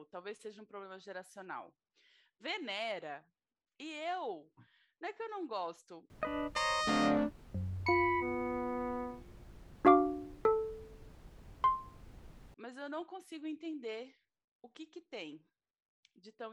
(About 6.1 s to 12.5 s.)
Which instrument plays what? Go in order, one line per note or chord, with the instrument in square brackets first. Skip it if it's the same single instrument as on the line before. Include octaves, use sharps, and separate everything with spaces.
[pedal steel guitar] D4 B4 D#5
[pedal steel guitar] C5 C#5 A#5 [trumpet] D#5
[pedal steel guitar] D3 F#3 F5 [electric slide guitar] A3 C4 [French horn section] D4
[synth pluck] F#2
[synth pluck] F4 C#7 [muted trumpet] B5
[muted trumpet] B3
[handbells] D4 F#4 F5 D6
A4
C6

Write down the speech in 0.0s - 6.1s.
talvez seja um problema geracional, venera. E eu, não é que eu não gosto,